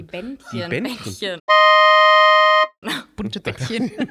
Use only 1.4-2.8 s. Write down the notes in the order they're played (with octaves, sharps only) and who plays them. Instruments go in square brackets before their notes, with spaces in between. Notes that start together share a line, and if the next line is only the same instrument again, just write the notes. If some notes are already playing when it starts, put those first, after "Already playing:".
[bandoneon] D#5 C6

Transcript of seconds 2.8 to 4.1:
Bändchen. bunte Bändchen.